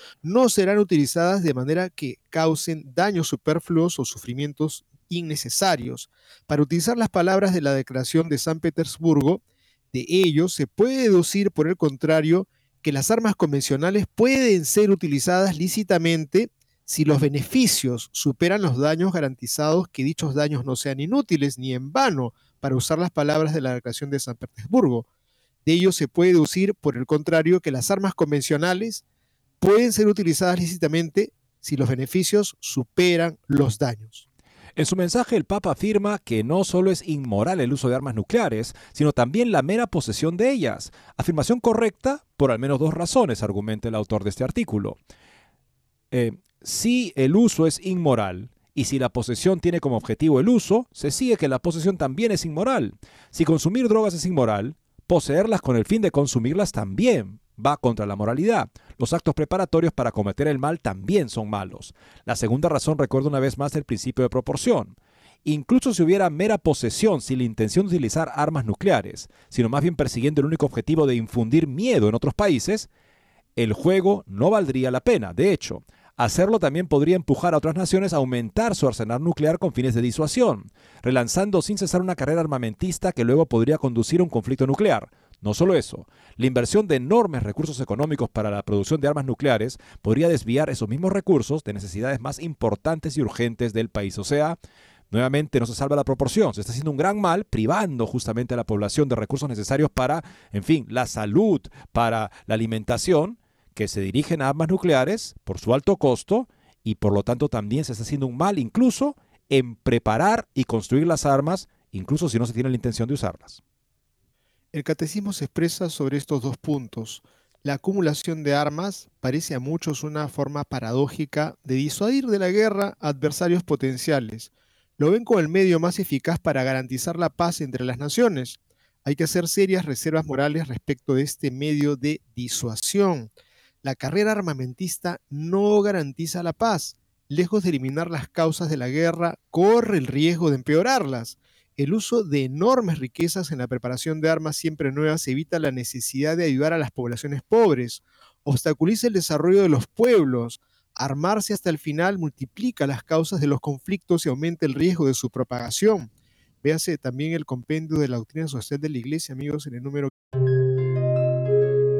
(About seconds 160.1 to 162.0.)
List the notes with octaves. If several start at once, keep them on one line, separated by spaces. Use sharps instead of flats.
C3
G#6
F4
D#5
E6
G#4
C#5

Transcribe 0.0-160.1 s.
no serán utilizadas de manera que causen daños superfluos o sufrimientos innecesarios. Para utilizar las palabras de la Declaración de San Petersburgo, de ello se puede deducir, por el contrario, que las armas convencionales pueden ser utilizadas lícitamente si los beneficios superan los daños garantizados, que dichos daños no sean inútiles ni en vano, para usar las palabras de la Declaración de San Petersburgo. De ello se puede deducir, por el contrario, que las armas convencionales pueden ser utilizadas lícitamente si los beneficios superan los daños. En su mensaje el Papa afirma que no solo es inmoral el uso de armas nucleares, sino también la mera posesión de ellas. Afirmación correcta por al menos dos razones, argumenta el autor de este artículo. Eh, si el uso es inmoral y si la posesión tiene como objetivo el uso, se sigue que la posesión también es inmoral. Si consumir drogas es inmoral, poseerlas con el fin de consumirlas también va contra la moralidad. Los actos preparatorios para cometer el mal también son malos. La segunda razón recuerda una vez más el principio de proporción. Incluso si hubiera mera posesión sin la intención de utilizar armas nucleares, sino más bien persiguiendo el único objetivo de infundir miedo en otros países, el juego no valdría la pena. De hecho, Hacerlo también podría empujar a otras naciones a aumentar su arsenal nuclear con fines de disuasión, relanzando sin cesar una carrera armamentista que luego podría conducir a un conflicto nuclear. No solo eso, la inversión de enormes recursos económicos para la producción de armas nucleares podría desviar esos mismos recursos de necesidades más importantes y urgentes del país. O sea, nuevamente no se salva la proporción, se está haciendo un gran mal privando justamente a la población de recursos necesarios para, en fin, la salud, para la alimentación que se dirigen a armas nucleares por su alto costo y por lo tanto también se está haciendo un mal incluso en preparar y construir las armas, incluso si no se tiene la intención de usarlas. El catecismo se expresa sobre estos dos puntos. La acumulación de armas parece a muchos una forma paradójica de disuadir de la guerra adversarios potenciales. Lo ven como el medio más eficaz para garantizar la paz entre las naciones. Hay que hacer serias reservas morales respecto de este medio de disuasión. La carrera armamentista no garantiza la paz. Lejos de eliminar las causas de la guerra, corre el riesgo de empeorarlas. El uso de enormes riquezas en la preparación de armas siempre nuevas evita la necesidad de ayudar a las poblaciones pobres, obstaculiza el desarrollo de los pueblos, armarse hasta el final multiplica las causas de los conflictos y aumenta el riesgo de su propagación. Véase también el compendio de la doctrina social de la Iglesia, amigos, en el número